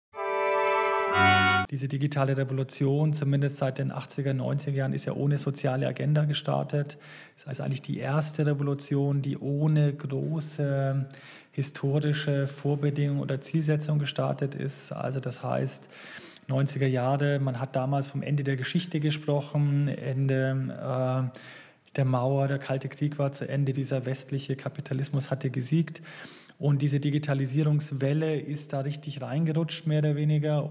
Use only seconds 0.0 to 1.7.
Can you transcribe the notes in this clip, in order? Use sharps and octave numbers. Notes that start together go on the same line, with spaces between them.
G4 A4 D5 E5 B5
G2 B3 F#4 F#5 F6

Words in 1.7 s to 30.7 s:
Diese digitale Revolution, zumindest seit den 80er, 90er Jahren, ist ja ohne soziale Agenda gestartet. Das ist eigentlich die erste Revolution, die ohne große historische Vorbedingung oder Zielsetzung gestartet ist. Also das heißt, 90er Jahre, man hat damals vom Ende der Geschichte gesprochen, Ende äh, der Mauer, der Kalte Krieg war zu Ende, dieser westliche Kapitalismus hatte gesiegt. Und diese Digitalisierungswelle ist da richtig reingerutscht, mehr oder weniger.